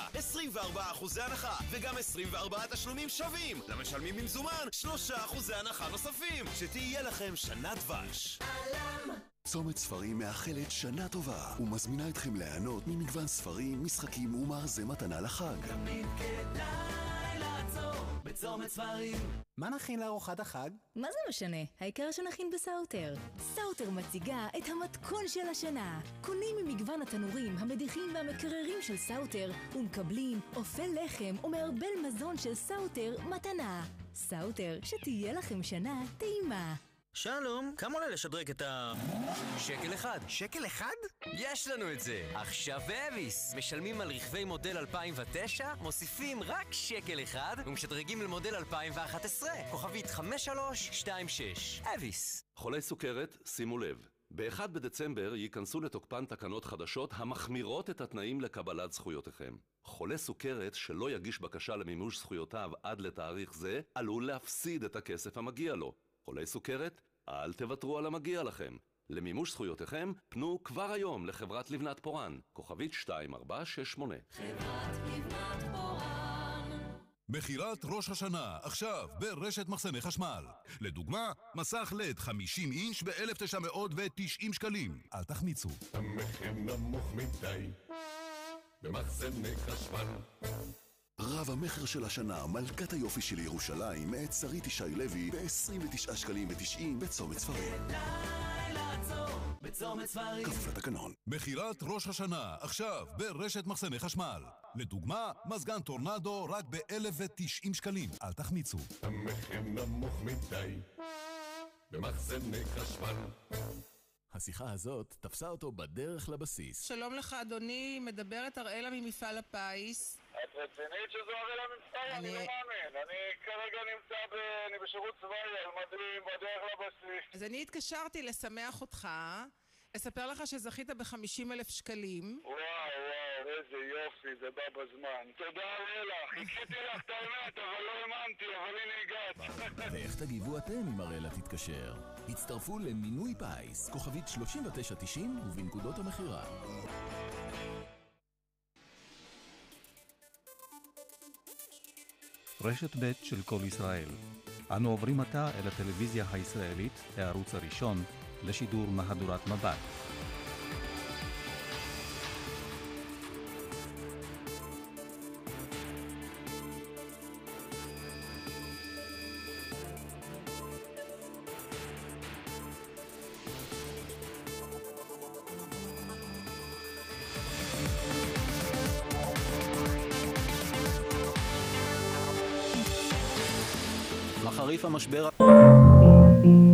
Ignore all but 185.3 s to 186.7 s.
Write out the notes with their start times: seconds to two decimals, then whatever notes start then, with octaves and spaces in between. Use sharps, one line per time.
185.40 A3 C5
185.48 D5
185.56 C3 C5
185.82 E2
186.02 F3
186.23 A#2
186.44 F3